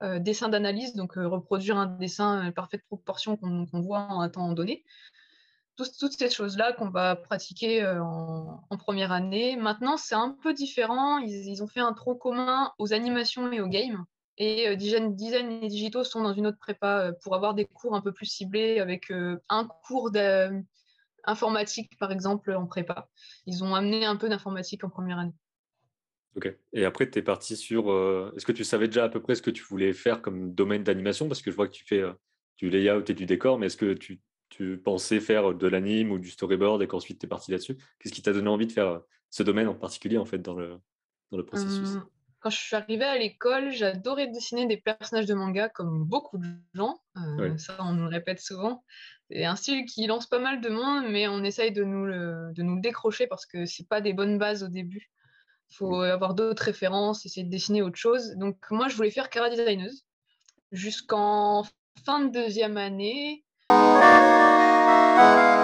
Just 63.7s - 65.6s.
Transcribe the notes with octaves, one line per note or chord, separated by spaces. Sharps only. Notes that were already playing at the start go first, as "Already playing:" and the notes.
Already playing: G#3 B3 D#4
C#5
A#3 D#4 F#4 D5
C#5
D5
D#5
E5
G#3 B3 E4 F#5
F5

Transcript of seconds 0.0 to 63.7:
dessin d'analyse, donc reproduire un dessin parfaite proportion qu'on voit en un temps donné toutes ces choses-là qu'on va pratiquer euh, en, première année. Maintenant, c'est un peu différent. Ils, ont fait un tronc commun aux animations et aux games. Et euh, design, et digitaux sont dans une autre prépa euh, pour avoir des cours un peu plus ciblés avec un cours d'informatique, par exemple, en prépa. Ils ont amené un peu d'informatique en première année. Ok. Et après, tu es parti sur. Est-ce que tu savais déjà à peu près ce que tu voulais faire comme domaine d'animation? Parce que je vois que tu fais du layout et du décor, mais est-ce que tu tu pensais faire de l'anime ou du storyboard et qu'ensuite tu es parti là-dessus? Qu'est-ce qui t'a donné envie de faire ce domaine en particulier en fait dans le, dans le processus? Hum, Quand je suis arrivée à l'école, j'adorais dessiner des personnages de manga comme beaucoup de gens. Euh, ça, on nous le répète souvent. C'est un style qui lance pas mal de monde, mais on essaye de nous le, de nous décrocher parce que c'est pas des bonnes bases au début. Il faut avoir d'autres références, essayer de dessiner autre chose. Donc moi, je voulais faire cara designeuse jusqu'en fin de deuxième année